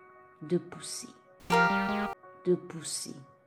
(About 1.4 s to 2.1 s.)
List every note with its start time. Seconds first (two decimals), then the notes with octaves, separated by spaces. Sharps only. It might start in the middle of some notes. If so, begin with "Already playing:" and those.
1.50 F3 G4 A#4 F5
1.70 G3
1.89 G#3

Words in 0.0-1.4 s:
de pousser,